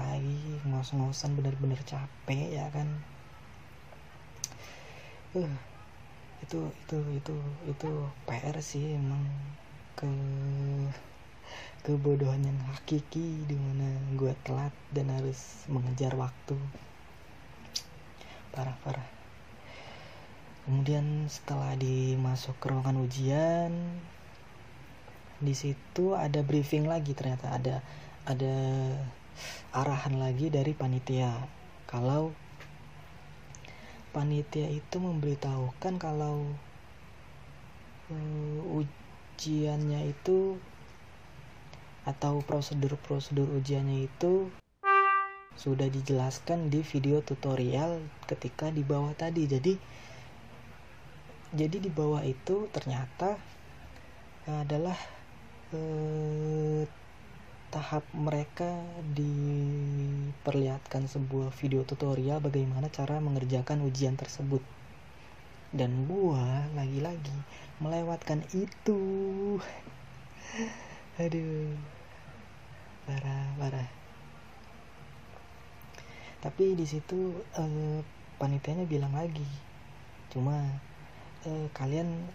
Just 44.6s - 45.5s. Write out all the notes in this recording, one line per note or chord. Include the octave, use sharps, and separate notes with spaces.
G4